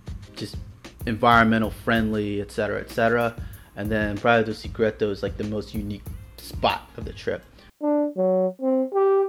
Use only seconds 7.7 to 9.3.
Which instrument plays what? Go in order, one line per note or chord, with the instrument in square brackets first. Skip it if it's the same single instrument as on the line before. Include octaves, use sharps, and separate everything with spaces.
[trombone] D4
F#3
C4
G4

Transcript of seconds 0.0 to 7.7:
just environmental friendly, etc., etc. And then Praia do Secreto is like the most unique spot of the trip.